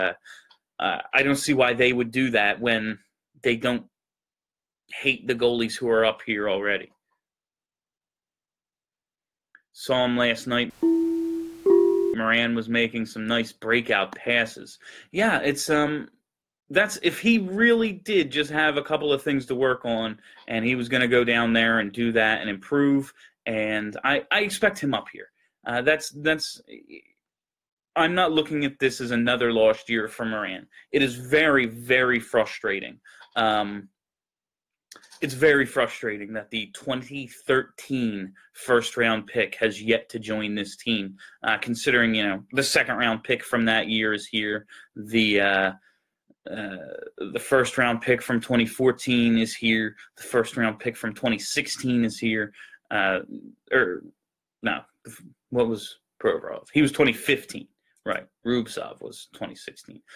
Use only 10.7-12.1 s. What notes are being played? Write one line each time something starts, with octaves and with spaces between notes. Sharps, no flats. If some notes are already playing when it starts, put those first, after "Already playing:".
E4
F4 G4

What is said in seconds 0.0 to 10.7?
Uh, uh, I don't see why they would do that when they don't hate the goalies who are up here already. Saw him last night.